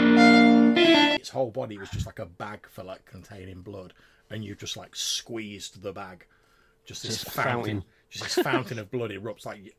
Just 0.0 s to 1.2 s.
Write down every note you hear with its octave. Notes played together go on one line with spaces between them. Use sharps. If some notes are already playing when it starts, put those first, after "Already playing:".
Already playing: A#3 D4
F5
F4 E5
E4
D4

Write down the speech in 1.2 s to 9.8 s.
its whole body was just like a bag for like containing blood, and you just like squeezed the bag. Just this Just fountain, fountain. just this fountain of blood erupts. Like